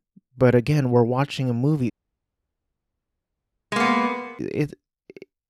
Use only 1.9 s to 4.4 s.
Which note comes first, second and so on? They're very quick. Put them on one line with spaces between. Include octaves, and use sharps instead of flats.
G#3 A#3 B3